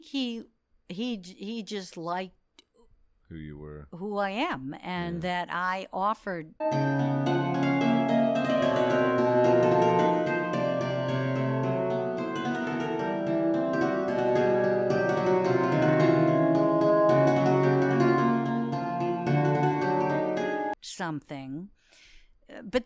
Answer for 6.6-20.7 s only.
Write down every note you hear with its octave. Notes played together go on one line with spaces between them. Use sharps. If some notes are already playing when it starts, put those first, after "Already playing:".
Already playing: D#4 A5
C#3 G5
B3
F3 F#5
C#4
F5
A#3 E5
A#3 D#5
C4 E5
D#5
D5
B2 C#5
B4
C4 A#4
B2
F3 A#4
A4
F3
A#4
D#4 B4
F3 C5
C3 D5
C3 D5
C3 C#5
A3
F#3
B3
E4 C5
B4
B3
A#4
A4
E3
A#4
G3
E3
C4
G4
G3 F#4
B2
F#4
G3 G#4
G3
F#3 G4
F#4
F#3
F#4
C3 F4
F4
D#3
F#4
E3 F4
C#4
G#3
G#3
C#3 F#4
F#4
F#3
F#4
C#3 G4
F#4
A#3
F4
A#3
A#3
F3 F4
F3
D3 F#4
F#4
D3
F#4
F#3 G4
G4
D#4
D4 G#4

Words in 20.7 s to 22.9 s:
something. But